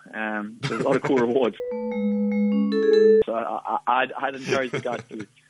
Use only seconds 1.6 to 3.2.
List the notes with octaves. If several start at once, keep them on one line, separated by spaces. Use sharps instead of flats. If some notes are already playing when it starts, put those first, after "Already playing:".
Already playing: B4
A3
G#3
G#3
G#3
C#4
E4 A4
G#4
G#3 A4